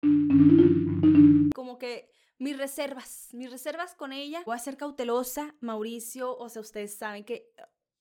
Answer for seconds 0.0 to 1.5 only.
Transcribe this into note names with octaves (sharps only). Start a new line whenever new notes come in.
G2 D#3 D4
G2 D#3 C#4
D4
E4
G2 D3 F3 F4
G2 D3 F3
D#4
G2 D#3 D4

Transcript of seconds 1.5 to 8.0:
como que mis reservas, mis reservas con ella, voy a ser cautelosa, Mauricio, o sea, ustedes saben que